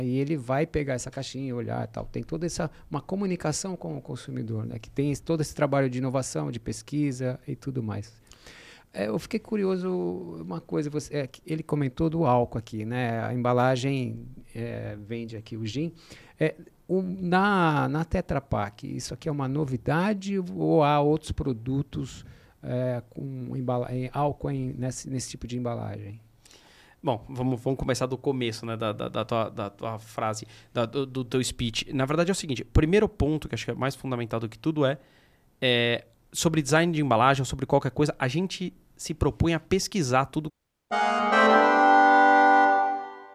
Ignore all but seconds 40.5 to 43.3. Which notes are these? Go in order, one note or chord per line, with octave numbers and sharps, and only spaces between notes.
G#3 A#3 D#5 F5 F#5
A3 C4 C5 D5 E5 G5
B3 D4 G4 C6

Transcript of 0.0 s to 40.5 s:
E ele vai pegar essa caixinha, olhar tal. Tem toda essa uma comunicação com o consumidor, né? que tem todo esse trabalho de inovação, de pesquisa e tudo mais. É, eu fiquei curioso uma coisa, você, é, ele comentou do álcool aqui, né? A embalagem é, vende aqui o gin. É, um, na, na Tetra Pak, isso aqui é uma novidade ou há outros produtos é, com embala álcool em, nesse, nesse tipo de embalagem? Bom, vamos, vamos começar do começo né, da, da, da, tua, da tua frase, da, do, do, teu speech. Na verdade é o seguinte: primeiro ponto, que acho que é mais fundamental do que tudo, é, é sobre design de embalagem, sobre qualquer coisa, a gente se propõe a pesquisar tudo